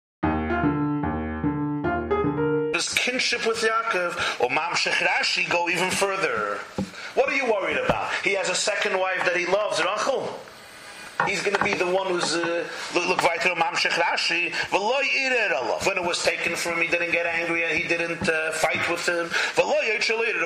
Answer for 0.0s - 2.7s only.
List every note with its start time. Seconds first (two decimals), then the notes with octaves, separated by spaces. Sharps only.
0.23 D#2 D#4
0.50 F4
0.63 D3
1.03 D#2
1.43 D3
1.84 D#2 F4
2.11 G#4
2.24 D3
2.37 A#4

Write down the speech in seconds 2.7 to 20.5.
his kinship with Yaakov. Or Mamshech Rashi go even further. What are you worried about? He has a second wife that he loves, Rachel. He's going to be the one who's uh, look, weiter Mamshech Rashi. V'loy irer Allah. When it was taken from him, he didn't get angry. and He didn't uh, fight with him. V'loy yitchel irer